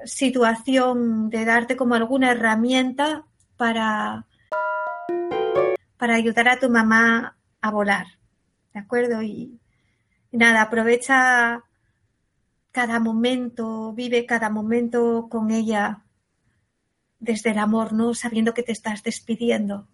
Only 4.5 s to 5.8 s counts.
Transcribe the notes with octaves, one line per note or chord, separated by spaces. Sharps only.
D#5 B5 F6
F5
F4
F4 F#4 A4 B4 G5
F#4 C#5 D5 F5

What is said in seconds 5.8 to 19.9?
para ayudar a tu mamá a volar. ¿De acuerdo? y nada, aprovecha cada momento, vive cada momento con ella desde el amor, ¿no? Sabiendo que te estás despidiendo,